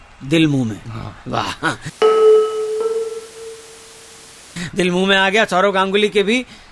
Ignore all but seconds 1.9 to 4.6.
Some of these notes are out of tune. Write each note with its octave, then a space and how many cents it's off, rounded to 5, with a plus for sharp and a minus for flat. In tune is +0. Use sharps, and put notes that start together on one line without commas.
A4 -25
A4 +45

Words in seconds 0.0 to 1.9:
दिल मुँह में। वाह